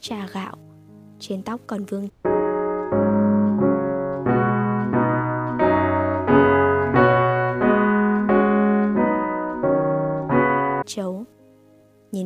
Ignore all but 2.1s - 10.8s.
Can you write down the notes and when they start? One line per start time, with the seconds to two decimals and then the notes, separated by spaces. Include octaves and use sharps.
2.25 F#3 D#4 G#4
2.92 G#2 F#3 C#4
3.58 C#3 F#3 C#4
4.26 B2 G#3 B3 F#4
4.93 B2 B3 D#4
5.59 F#2 F#3 D#4
6.27 F#2 C#3 B3 G#4
6.94 B2 B3 F#4 C#5
7.61 G#3 B3 F#4 D#5
8.29 G#3 C#4 F#4
8.95 F#3 B3 D#4 B4
9.63 D#3 F#3 C#4
10.29 C#3 B3 F#4 B4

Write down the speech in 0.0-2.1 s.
trà gạo. Trên tóc còn vương